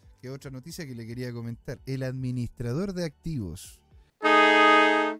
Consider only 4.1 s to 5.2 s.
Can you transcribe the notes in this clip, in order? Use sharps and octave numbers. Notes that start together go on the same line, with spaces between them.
A3 D#4 G#4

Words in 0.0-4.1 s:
Otra noticia que le quería comentar. El administrador de activos